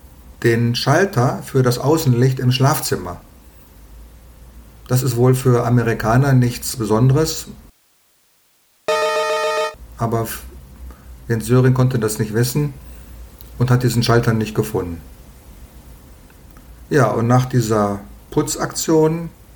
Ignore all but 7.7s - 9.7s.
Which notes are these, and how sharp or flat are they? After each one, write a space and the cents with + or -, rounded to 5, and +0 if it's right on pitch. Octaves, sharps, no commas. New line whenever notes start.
A4 +10 D#5 -5